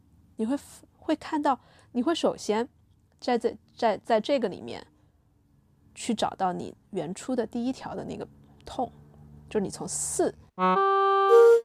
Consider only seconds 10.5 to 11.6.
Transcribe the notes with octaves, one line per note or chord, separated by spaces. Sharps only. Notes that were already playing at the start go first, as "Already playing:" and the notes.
F#3
G4
A#4